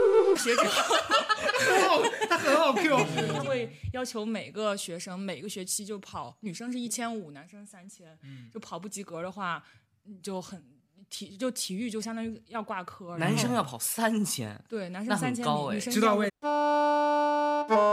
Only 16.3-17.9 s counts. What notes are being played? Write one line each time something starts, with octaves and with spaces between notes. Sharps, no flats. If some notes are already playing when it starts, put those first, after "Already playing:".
D4
A3
G#3